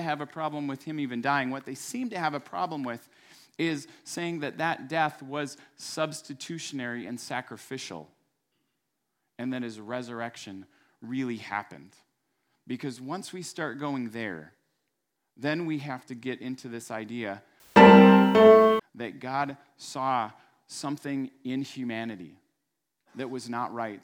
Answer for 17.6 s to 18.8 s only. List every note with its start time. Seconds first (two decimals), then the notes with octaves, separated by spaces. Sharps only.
17.76 G3 C4 A#4 A5
18.35 A3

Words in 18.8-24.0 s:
that God saw something in humanity that was not right,